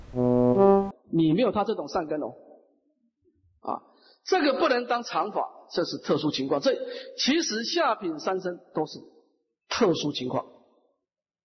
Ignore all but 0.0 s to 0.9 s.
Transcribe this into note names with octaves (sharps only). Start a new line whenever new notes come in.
B2
G3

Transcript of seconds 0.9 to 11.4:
你没有他这种善根哦。啊，这个不能当常法，这是特殊情况。这其实下品三生都是特殊情况，